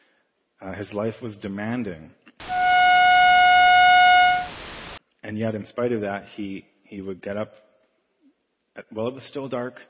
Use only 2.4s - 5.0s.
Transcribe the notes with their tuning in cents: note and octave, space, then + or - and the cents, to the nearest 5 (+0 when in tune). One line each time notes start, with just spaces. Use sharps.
F#5 -35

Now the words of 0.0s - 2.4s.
Uh, his life was demanding,